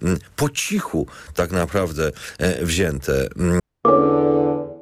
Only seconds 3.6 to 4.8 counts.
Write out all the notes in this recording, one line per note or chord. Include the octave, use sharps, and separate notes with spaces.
E2 D3 A#3 C#4 D6